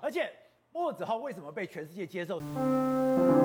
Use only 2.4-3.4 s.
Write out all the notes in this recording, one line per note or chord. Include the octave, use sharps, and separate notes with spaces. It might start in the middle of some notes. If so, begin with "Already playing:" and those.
Already playing: D3
C4
F3
D3 E3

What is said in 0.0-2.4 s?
而且，墨子号为什么被全世界接受？